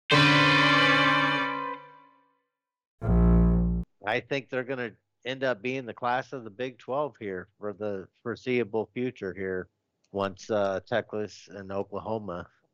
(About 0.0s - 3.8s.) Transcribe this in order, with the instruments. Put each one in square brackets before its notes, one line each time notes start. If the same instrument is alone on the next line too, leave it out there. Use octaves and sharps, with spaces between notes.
[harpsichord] D3 [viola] C#4 D5 [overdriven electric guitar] B4 C5
[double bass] A#1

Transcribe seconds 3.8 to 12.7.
I think they're going to end up being the class of the Big Twelve here for the foreseeable future here. Once uh, Texas and Oklahoma